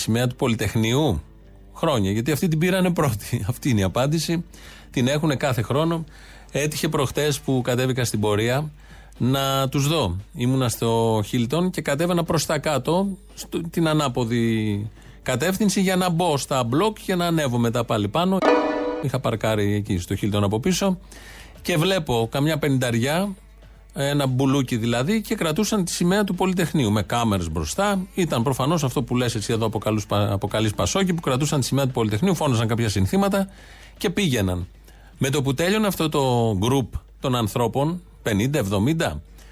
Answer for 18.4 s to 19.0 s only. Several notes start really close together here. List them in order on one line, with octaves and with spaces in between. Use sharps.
D#4 D4 B4